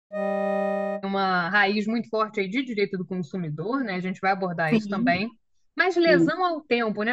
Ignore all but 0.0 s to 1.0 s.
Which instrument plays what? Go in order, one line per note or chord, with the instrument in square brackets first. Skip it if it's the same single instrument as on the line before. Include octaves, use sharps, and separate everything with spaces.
[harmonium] G3 D#5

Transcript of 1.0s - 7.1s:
uma raiz muito forte aí de direito do consumidor, né? A gente vai abordar isso Sim, também. Mas sim. lesão ao tempo, né?